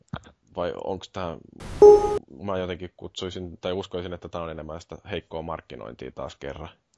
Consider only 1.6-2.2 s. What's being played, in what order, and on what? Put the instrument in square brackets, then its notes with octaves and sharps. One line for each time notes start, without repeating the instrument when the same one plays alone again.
[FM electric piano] G#4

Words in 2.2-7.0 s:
mä jotenkin kutsuisin tai uskoisin, että tämä on enemmän sitä heikkoa markkinointia taas kerran.